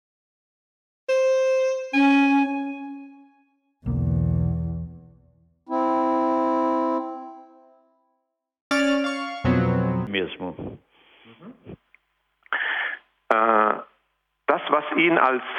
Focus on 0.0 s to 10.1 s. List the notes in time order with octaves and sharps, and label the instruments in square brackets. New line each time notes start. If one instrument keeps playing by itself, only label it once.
[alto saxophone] C5
[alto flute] C#4 [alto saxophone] G#5
[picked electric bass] B1 D3 A#3 [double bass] E2
[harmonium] C4 E4
[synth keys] C#4 D5 D6 F6 A6
F5 C#6
F2 B2 F#3 B3 C4